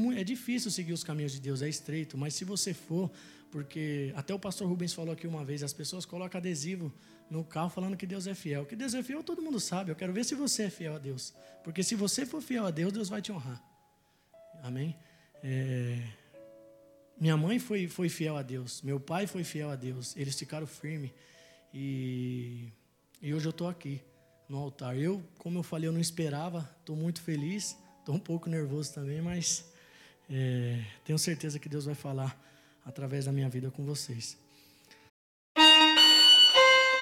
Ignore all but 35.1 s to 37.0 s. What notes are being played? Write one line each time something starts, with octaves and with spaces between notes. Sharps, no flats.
D#4 A#5
F#6
C5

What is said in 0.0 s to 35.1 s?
é difícil seguir os caminhos de Deus, é estreito. Mas se você for, porque até o pastor Rubens falou aqui uma vez, as pessoas colocam adesivo no carro falando que Deus é fiel. Que Deus é fiel, todo mundo sabe. Eu quero ver se você é fiel a Deus. Porque se você for fiel a Deus, Deus vai te honrar. Amém? É... Minha mãe foi, foi fiel a Deus. Meu pai foi fiel a Deus. Eles ficaram firmes. E, e hoje eu estou aqui no altar. Eu, como eu falei, eu não esperava. Estou muito feliz. Estou um pouco nervoso também, mas é, tenho certeza que Deus vai falar através da minha vida com vocês.